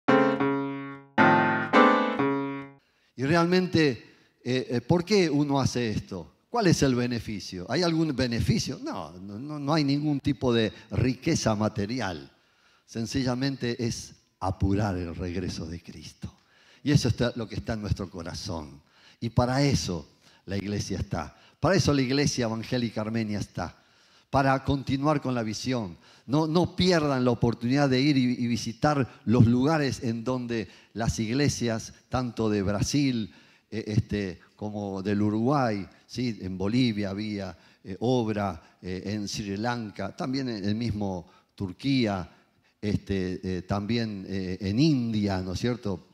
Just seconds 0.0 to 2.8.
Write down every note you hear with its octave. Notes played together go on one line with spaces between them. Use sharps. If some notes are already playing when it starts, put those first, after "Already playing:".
C#3 A3 C4
C#3
A2 C3 D#3 F3
G#3 A3 B3 C4 D4 A4
C#3